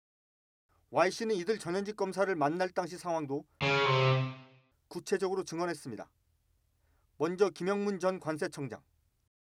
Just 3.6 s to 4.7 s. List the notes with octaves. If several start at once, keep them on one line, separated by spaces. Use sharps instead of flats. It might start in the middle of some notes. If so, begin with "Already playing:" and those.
C#3
C3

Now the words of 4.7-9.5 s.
구체적으로 증언했습니다. 먼저 김영문 전 관세청장.